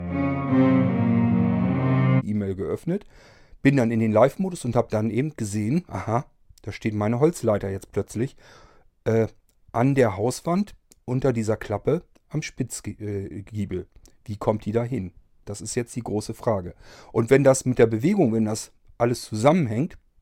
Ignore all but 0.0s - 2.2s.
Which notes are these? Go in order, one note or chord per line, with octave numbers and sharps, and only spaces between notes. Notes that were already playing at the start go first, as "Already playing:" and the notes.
Already playing: F2 F3
C#3 C#4
G#2 C3 F#3 C4
A#2 A#3
F#2 D#3 F#3
C3 C4